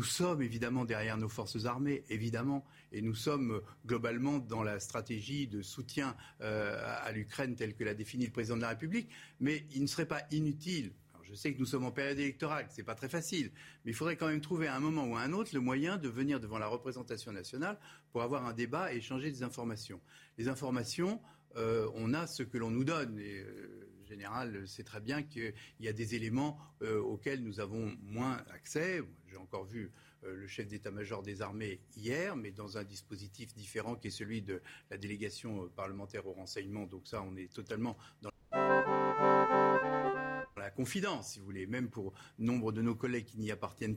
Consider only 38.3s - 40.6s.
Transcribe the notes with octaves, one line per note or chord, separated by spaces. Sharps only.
D3 G3 C4 E5
C5
D3 G3 C4 A4
D3 G3 C4
D3 G3 C4
C5
D3 C4 A4
A4
G4
D3 C4 C5